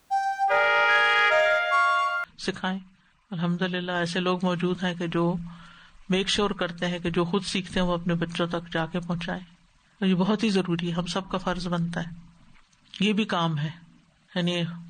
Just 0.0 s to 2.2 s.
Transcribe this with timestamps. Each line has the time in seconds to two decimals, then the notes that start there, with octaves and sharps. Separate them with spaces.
0.11 G5
0.50 G#4 A#4 D5
0.88 G#6
1.30 D#5 F5
1.71 C#6